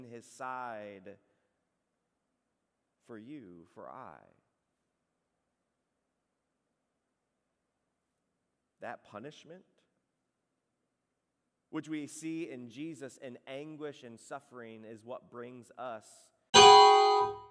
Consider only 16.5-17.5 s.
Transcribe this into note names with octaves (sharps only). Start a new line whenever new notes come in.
F#4 G#4 B4 G5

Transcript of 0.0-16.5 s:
his side for you, for I. That punishment, which we see in Jesus in anguish and suffering, is what brings us